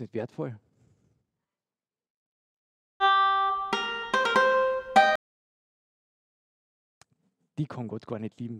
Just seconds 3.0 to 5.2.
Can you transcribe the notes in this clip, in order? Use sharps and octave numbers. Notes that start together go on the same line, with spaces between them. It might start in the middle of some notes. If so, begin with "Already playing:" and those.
Already playing: G4
A#4
C5
A#4
C5
D#5 G5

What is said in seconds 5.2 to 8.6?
Die kann Gott gar nicht lieben,